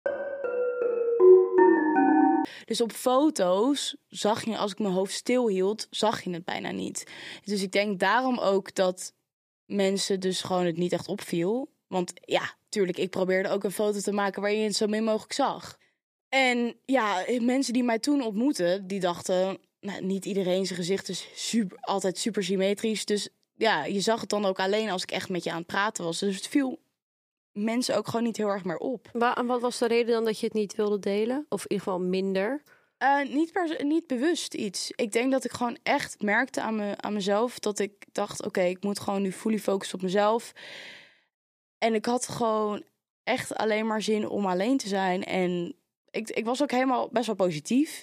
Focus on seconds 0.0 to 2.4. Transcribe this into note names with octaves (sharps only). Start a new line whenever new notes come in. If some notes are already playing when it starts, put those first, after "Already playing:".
C#5
B4
A#4
F#4
E4
D#4
C#4
D#4
E4